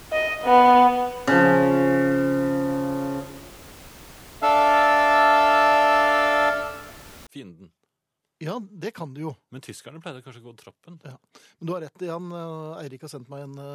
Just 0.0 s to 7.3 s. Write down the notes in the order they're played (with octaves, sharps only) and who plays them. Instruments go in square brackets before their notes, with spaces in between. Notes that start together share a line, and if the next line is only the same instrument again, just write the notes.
[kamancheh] D#5
B3
[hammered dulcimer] C#3 F3
[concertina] D4 A4 E5 F5